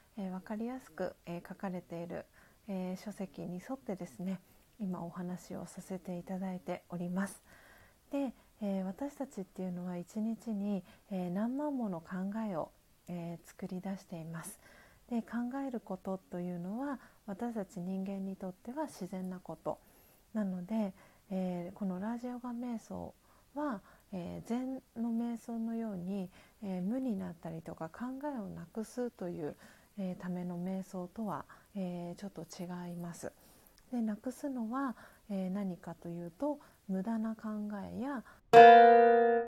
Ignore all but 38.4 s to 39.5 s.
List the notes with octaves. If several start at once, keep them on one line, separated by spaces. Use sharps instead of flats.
A#3 B3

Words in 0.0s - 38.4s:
え分かりやすく、え書かれている、え書籍に沿ってですね今お話をさせていただいております。で、え私たちっていうのは一日に、え何万もの考えを、え作り出しています。で考えることというのは私たち人間にとっては自然なことなので、えー、このラージヨガ瞑想は、えー、禅の瞑想のように、えー、無になったりとか考えをなくすという、えための瞑想とは、えちょっと違います。でなくすのは、え何かというと無駄な考えや、